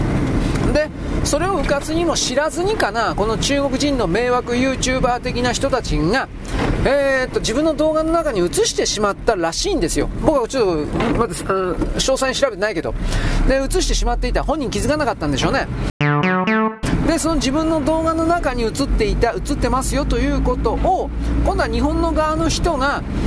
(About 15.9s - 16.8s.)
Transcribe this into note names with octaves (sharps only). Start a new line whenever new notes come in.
D3
F#3
A3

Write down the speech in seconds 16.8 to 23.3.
でその自分の動画の中に映っていた映ってますよということを今度は日本の側の人が